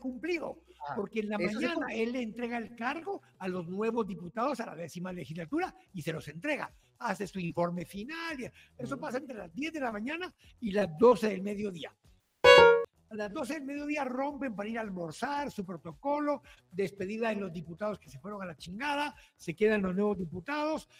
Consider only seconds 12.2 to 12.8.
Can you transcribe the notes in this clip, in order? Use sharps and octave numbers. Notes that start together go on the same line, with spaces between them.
B4 C#5
A#4